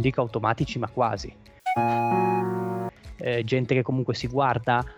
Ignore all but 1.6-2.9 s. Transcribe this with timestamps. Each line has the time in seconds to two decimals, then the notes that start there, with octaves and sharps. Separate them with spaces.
1.66 F#5
1.76 A#2 G#5
2.11 F#3